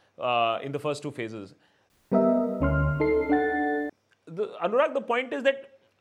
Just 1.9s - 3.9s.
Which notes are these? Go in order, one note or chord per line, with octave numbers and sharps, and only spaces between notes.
G3 B3 A#4 D#5 E5
D2 C#4 C6 F6
D#4 A4 C7
D4 A4 F#5 A6